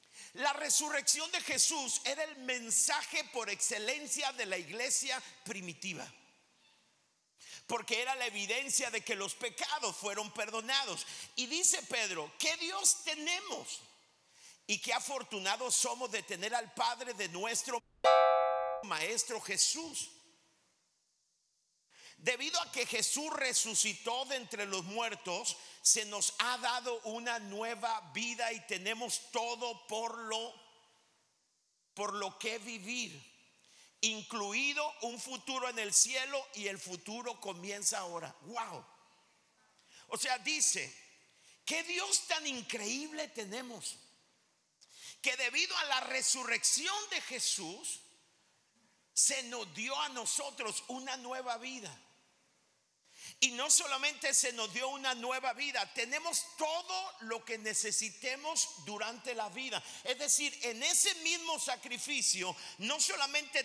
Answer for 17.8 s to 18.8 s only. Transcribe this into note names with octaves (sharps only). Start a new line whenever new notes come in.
C5 E5 F#5 G#5 D6 E6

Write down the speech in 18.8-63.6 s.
Maestro Jesús. Debido a que Jesús resucitó de entre los muertos, se nos ha dado una nueva vida y tenemos todo por lo por lo que vivir. Incluido un futuro en el cielo y el futuro comienza ahora. Wow. O sea, dice, ¿qué Dios tan increíble tenemos? Que debido a la resurrección de Jesús, se nos dio a nosotros una nueva vida. Y no solamente se nos dio una nueva vida, tenemos todo lo que necesitemos durante la vida. Es decir, en ese mismo sacrificio no solamente